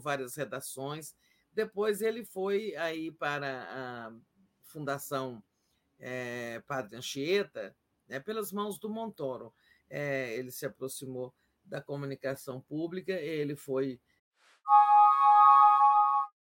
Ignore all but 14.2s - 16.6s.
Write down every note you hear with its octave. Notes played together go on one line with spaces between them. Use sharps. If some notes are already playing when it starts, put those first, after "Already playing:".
G#5 C#6 D#6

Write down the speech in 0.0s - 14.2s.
várias redações. Depois ele foi aí para a Fundação é, Padre Anchieta, né, pelas mãos do Montoro. É, ele se aproximou da comunicação pública, ele foi